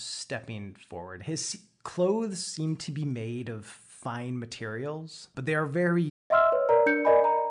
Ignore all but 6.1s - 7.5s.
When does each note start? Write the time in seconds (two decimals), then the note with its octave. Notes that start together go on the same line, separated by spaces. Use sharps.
6.30 D#5 E5 F#5 C6 E6 F6
6.52 B4 C#5
6.69 A#4 D5 A#5
6.86 D4 G6 C#7
7.05 A#4 D5 D#5 G#5 B5
7.24 A#5